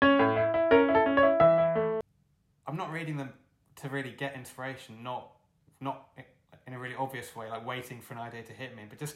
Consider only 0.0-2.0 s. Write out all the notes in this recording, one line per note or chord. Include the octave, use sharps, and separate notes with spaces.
C#4 C#5
A2
E4
E4
C#4 A#4
E4
A4
C#4
C#5
E4
E3 E5
E4
A3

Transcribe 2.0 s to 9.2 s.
I'm not reading them to really get inspiration, not not in a really obvious way, like waiting for an idea to hit me, but just